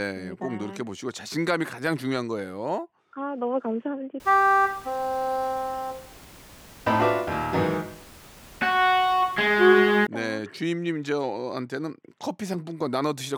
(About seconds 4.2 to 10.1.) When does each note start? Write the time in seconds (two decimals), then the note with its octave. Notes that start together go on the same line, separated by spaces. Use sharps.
4.26 G4
4.85 C4
6.86 A2 C4 D#4 D#5 A5 B5
6.99 D4 F4 F#4 B4 E5 D6
7.27 D#2 A#2
7.52 G#2 D#3 E3 F#3
8.63 F#4
9.38 G#3
9.60 F#4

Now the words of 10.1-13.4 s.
네, 주임님 저한테는 커피 상품권 나눠 드시죠.